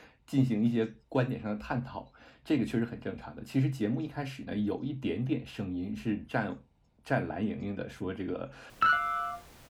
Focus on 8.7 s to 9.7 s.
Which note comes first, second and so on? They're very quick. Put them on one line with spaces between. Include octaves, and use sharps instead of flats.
E6 F#6 D6 F5